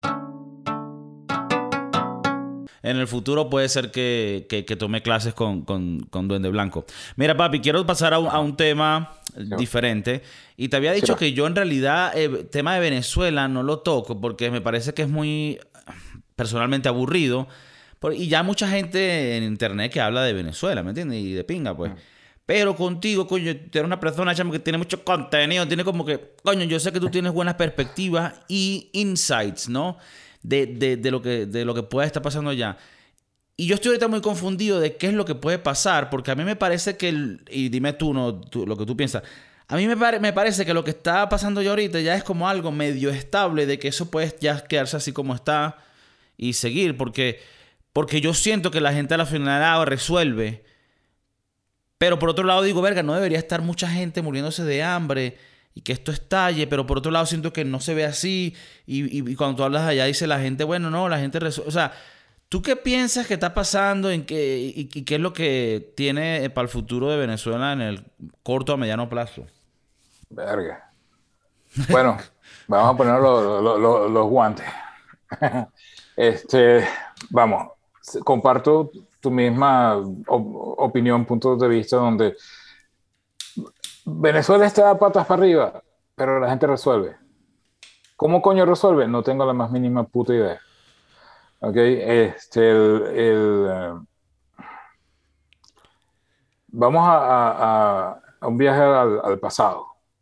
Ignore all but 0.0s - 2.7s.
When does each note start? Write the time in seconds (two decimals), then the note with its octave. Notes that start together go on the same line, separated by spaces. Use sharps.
0.03 D3 A3 C#4
0.66 D3 A3
1.29 B2 F#3 A3 C#4
1.50 B3 D4
1.72 C#4
1.93 B2 F#3 A3 B3
2.24 C#4